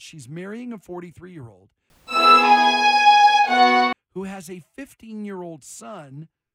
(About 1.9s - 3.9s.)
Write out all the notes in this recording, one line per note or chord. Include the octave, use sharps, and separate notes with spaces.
B3 E4 G#4 E6
G#5
B3 F#4 F#5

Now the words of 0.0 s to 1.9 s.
She's marrying a 43 year old